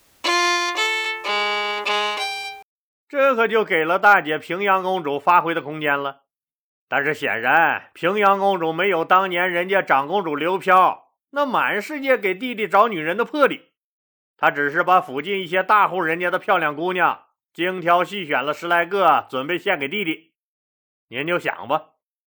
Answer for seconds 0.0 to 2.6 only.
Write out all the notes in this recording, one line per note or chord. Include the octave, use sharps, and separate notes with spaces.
F4
A4
G#3
G#3
G5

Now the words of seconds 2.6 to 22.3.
这可就给了大姐平阳公主发挥的空间了。但是显然，平阳公主没有当年人家长公主刘飘那满世界给弟弟找女人的魄力。她只是把附近一些大户人家的漂亮姑娘精挑细选了十来个，准备献给弟弟。您就想吧，